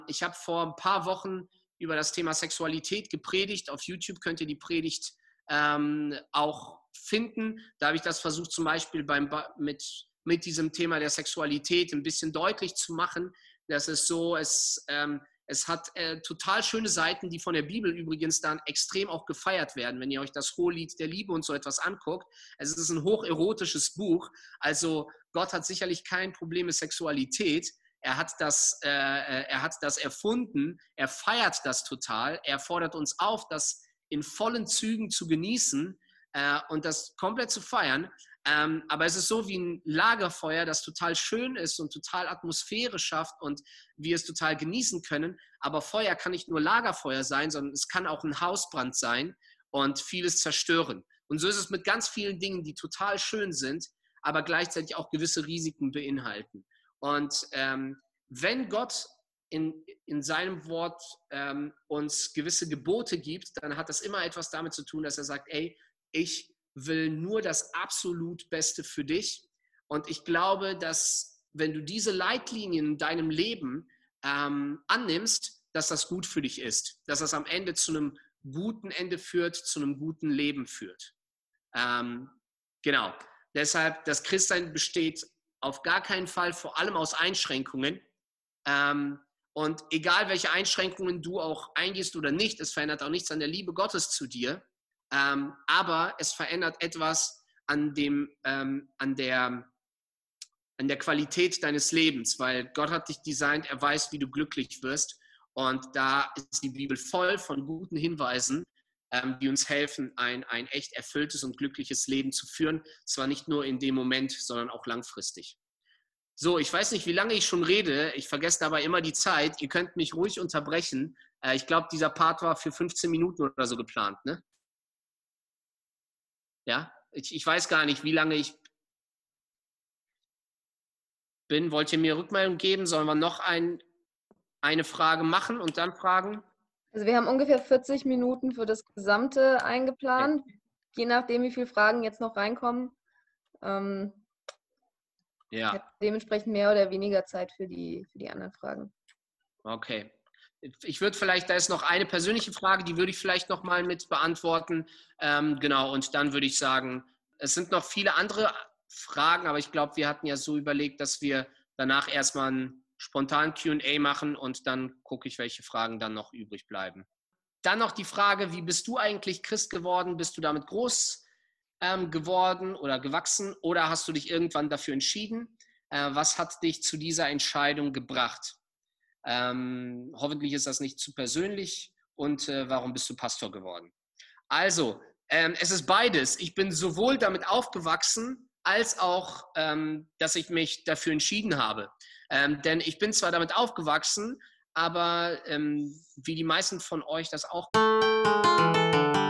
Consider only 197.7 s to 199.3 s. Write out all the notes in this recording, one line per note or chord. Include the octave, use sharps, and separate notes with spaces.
A3
G5
G#3
F4
E3
A4
D3
G3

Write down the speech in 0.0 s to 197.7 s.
ich habe vor ein paar Wochen über das Thema Sexualität gepredigt. Auf YouTube könnt ihr die Predigt ähm, auch finden. Da habe ich das versucht, zum Beispiel beim, mit, mit diesem Thema der Sexualität ein bisschen deutlich zu machen. Das ist so, es, ähm, Es hat äh, total schöne Seiten, die von der Bibel übrigens dann extrem auch gefeiert werden, wenn ihr euch das Hohelied der Liebe und so etwas anguckt. Es ist ein hocherotisches Buch. Also Gott hat sicherlich kein Problem mit Sexualität. Er hat das, äh, äh, er hat das erfunden. Er feiert das total. Er fordert uns auf, das in vollen Zügen zu genießen äh, und das komplett zu feiern. Ähm, aber es ist so wie ein Lagerfeuer, das total schön ist und total Atmosphäre schafft und wir es total genießen können. Aber Feuer kann nicht nur Lagerfeuer sein, sondern es kann auch ein Hausbrand sein und vieles zerstören. Und so ist es mit ganz vielen Dingen, die total schön sind, aber gleichzeitig auch gewisse Risiken beinhalten. Und ähm, wenn Gott in, in seinem Wort ähm, uns gewisse Gebote gibt, dann hat das immer etwas damit zu tun, dass er sagt, ey, ich will nur das absolut Beste für dich. Und ich glaube, dass wenn du diese Leitlinien in deinem Leben ähm, annimmst, dass das gut für dich ist, dass das am Ende zu einem guten Ende führt, zu einem guten Leben führt. Ähm, genau. Deshalb, das Christsein besteht auf gar keinen Fall vor allem aus Einschränkungen. Ähm, und egal, welche Einschränkungen du auch eingehst oder nicht, es verändert auch nichts an der Liebe Gottes zu dir. Ähm, aber es verändert etwas an, dem, ähm, an, der, an der Qualität deines Lebens, weil Gott hat dich designt, er weiß, wie du glücklich wirst. Und da ist die Bibel voll von guten Hinweisen, die uns helfen, ein, ein echt erfülltes und glückliches Leben zu führen. Zwar nicht nur in dem Moment, sondern auch langfristig. So, ich weiß nicht, wie lange ich schon rede. Ich vergesse dabei immer die Zeit. Ihr könnt mich ruhig unterbrechen. Äh, ich glaube, dieser Part war für 15 Minuten oder so geplant. Ne? Ja, ich, ich weiß gar nicht, wie lange ich bin. Wollt ihr mir Rückmeldung geben? Sollen wir noch ein, eine Frage machen und dann fragen? Also wir haben ungefähr 40 Minuten für das Gesamte eingeplant, ja. je nachdem, wie viele Fragen jetzt noch reinkommen. Ähm, ja. Dementsprechend mehr oder weniger Zeit für die, für die anderen Fragen. Okay ich würde vielleicht, da ist noch eine persönliche Frage, die würde ich vielleicht noch mal mit beantworten. Ähm, genau, und dann würde ich sagen, es sind noch viele andere Fragen, aber ich glaube, wir hatten ja so überlegt, dass wir danach erstmal ein spontan QA machen und dann gucke ich, welche Fragen dann noch übrig bleiben. Dann noch die Frage, wie bist du eigentlich Christ geworden? Bist du damit groß ähm, geworden oder gewachsen oder hast du dich irgendwann dafür entschieden? Äh, was hat dich zu dieser Entscheidung gebracht? Ähm, hoffentlich ist das nicht zu persönlich. Und äh, warum bist du Pastor geworden? Also, ähm, es ist beides. Ich bin sowohl damit aufgewachsen, als auch, ähm, dass ich mich dafür entschieden habe. Ähm, denn ich bin zwar damit aufgewachsen, aber ähm, wie die meisten von euch das auch